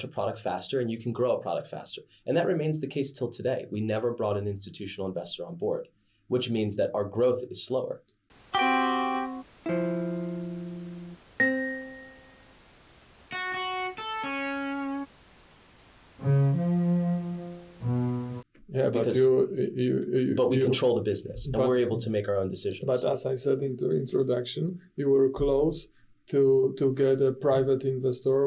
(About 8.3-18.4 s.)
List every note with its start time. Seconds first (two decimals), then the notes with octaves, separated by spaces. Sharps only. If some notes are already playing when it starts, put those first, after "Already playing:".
8.55 C4 F#4 G4 G5
9.66 F3 E4
11.40 C4 A#6
13.32 F#4
13.54 F#4
13.98 A4
14.24 C#4
16.22 C#3
16.56 F3
17.82 B2